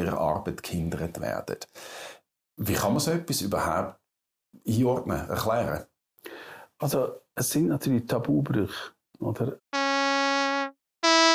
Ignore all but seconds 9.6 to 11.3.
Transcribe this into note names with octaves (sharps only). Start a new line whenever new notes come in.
C#4
E4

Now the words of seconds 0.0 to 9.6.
ihrer Arbeit gehindert werden. Wie kann man so etwas überhaupt einordnen, erklären? Also es sind natürlich Tabubrüche, oder?